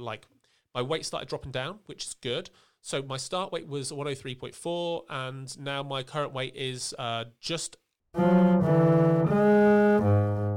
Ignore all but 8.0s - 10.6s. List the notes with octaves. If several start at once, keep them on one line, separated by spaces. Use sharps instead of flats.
F3 F#3
D3 E3
G#3
G#2